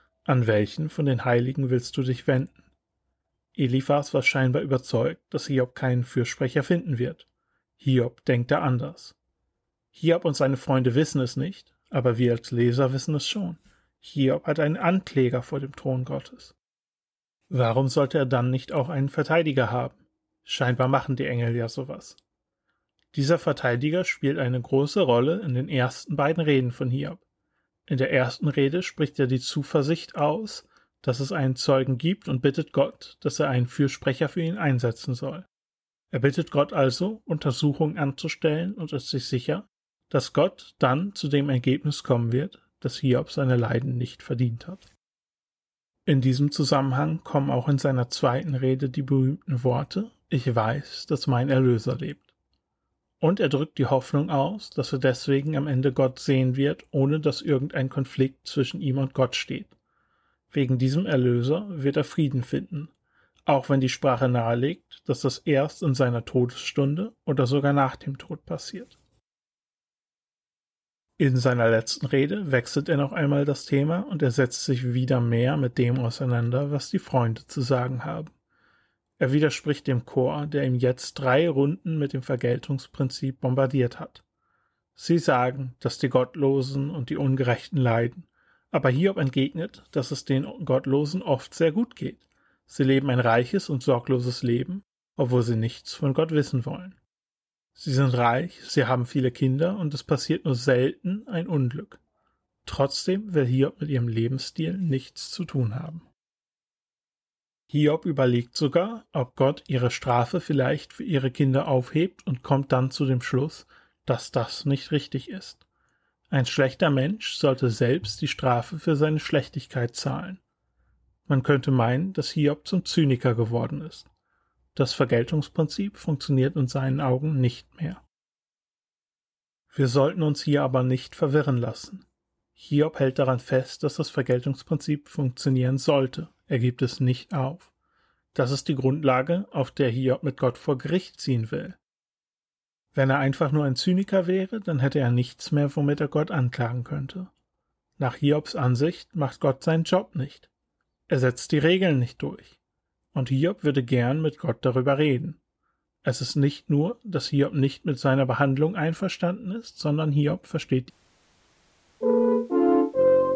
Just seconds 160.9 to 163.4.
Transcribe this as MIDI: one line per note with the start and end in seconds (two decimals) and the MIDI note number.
162.02 162.37 58
162.02 162.37 68
162.02 162.37 69
162.02 162.37 71
162.51 162.82 61
162.51 162.82 63
162.51 162.82 65
162.51 162.82 69
162.95 163.33 30
162.95 163.33 72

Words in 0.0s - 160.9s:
an welchen von den Heiligen willst du dich wenden? Eliphas war scheinbar überzeugt, dass Hiob keinen Fürsprecher finden wird. Hiob denkt da anders. Hiob und seine Freunde wissen es nicht, aber wir als Leser wissen es schon. Hiob hat einen Ankläger vor dem Thron Gottes. Warum sollte er dann nicht auch einen Verteidiger haben? Scheinbar machen die Engel ja sowas. Dieser Verteidiger spielt eine große Rolle in den ersten beiden Reden von Hiob. In der ersten Rede spricht er die Zuversicht aus, dass es einen Zeugen gibt und bittet Gott, dass er einen Fürsprecher für ihn einsetzen soll. Er bittet Gott also, Untersuchungen anzustellen und ist sich sicher, dass Gott dann zu dem Ergebnis kommen wird, dass Hiob seine Leiden nicht verdient hat. In diesem Zusammenhang kommen auch in seiner zweiten Rede die berühmten Worte Ich weiß, dass mein Erlöser lebt. Und er drückt die Hoffnung aus, dass er deswegen am Ende Gott sehen wird, ohne dass irgendein Konflikt zwischen ihm und Gott steht. Wegen diesem Erlöser wird er Frieden finden, auch wenn die Sprache nahelegt, dass das erst in seiner Todesstunde oder sogar nach dem Tod passiert. In seiner letzten Rede wechselt er noch einmal das Thema und er setzt sich wieder mehr mit dem auseinander, was die Freunde zu sagen haben. Er widerspricht dem Chor, der ihm jetzt drei Runden mit dem Vergeltungsprinzip bombardiert hat. Sie sagen, dass die Gottlosen und die Ungerechten leiden, aber Hiob entgegnet, dass es den Gottlosen oft sehr gut geht. Sie leben ein reiches und sorgloses Leben, obwohl sie nichts von Gott wissen wollen. Sie sind reich, sie haben viele Kinder und es passiert nur selten ein Unglück. Trotzdem will Hiob mit ihrem Lebensstil nichts zu tun haben. Hiob überlegt sogar, ob Gott ihre Strafe vielleicht für ihre Kinder aufhebt und kommt dann zu dem Schluss, dass das nicht richtig ist. Ein schlechter Mensch sollte selbst die Strafe für seine Schlechtigkeit zahlen. Man könnte meinen, dass Hiob zum Zyniker geworden ist. Das Vergeltungsprinzip funktioniert in seinen Augen nicht mehr. Wir sollten uns hier aber nicht verwirren lassen. Hiob hält daran fest, dass das Vergeltungsprinzip funktionieren sollte. Er gibt es nicht auf. Das ist die Grundlage, auf der Hiob mit Gott vor Gericht ziehen will. Wenn er einfach nur ein Zyniker wäre, dann hätte er nichts mehr, womit er Gott anklagen könnte. Nach Hiobs Ansicht macht Gott seinen Job nicht. Er setzt die Regeln nicht durch und Hiob würde gern mit Gott darüber reden. Es ist nicht nur, dass Hiob nicht mit seiner Behandlung einverstanden ist, sondern Hiob versteht